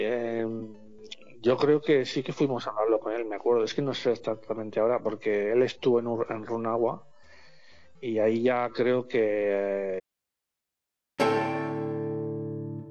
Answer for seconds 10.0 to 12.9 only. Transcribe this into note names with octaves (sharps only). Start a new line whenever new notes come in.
A2 D3 C4 A4 E5 G5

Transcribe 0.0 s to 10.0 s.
eh, yo creo que sí que fuimos a hablarlo con él, me acuerdo. Es que no sé exactamente ahora, porque él estuvo en, Ur- en Runagua y ahí ya creo que